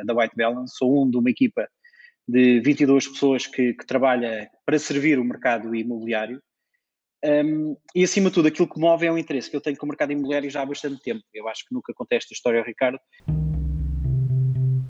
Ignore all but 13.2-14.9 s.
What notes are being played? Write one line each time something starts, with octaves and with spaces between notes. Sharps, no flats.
C2 D#3
C2
C2
C3
C3
C3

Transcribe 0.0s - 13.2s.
da White Balance, sou um de uma equipa de 22 pessoas que, que trabalha para servir o mercado imobiliário um, e acima de tudo, aquilo que move é o interesse que eu tenho com o mercado imobiliário já há bastante tempo. Eu acho que nunca contei esta história ao Ricardo,